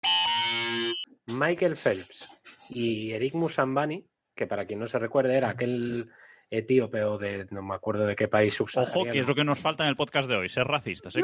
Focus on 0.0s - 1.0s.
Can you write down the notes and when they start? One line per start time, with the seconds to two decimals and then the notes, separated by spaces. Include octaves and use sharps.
0.04 G5 A5 E7 F#7 G7
0.26 F4 A#5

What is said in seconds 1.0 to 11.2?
Michael Phelps y Eric Musambani, que para quien no se recuerde era aquel etíope o de no me acuerdo de qué país Ojo, subsahariano. que es lo que nos falta en el podcast de hoy, ser racistas, eh.